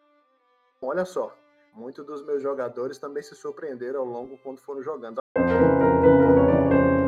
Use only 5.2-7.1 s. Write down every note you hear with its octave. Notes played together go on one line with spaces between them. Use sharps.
F2 C5
A#4
C#3 E3 B4
F2 A#4
C#3 E3 B4
A#4
F2 B4
C#5
C#3 E3 D5
D5
C#5
F2 C5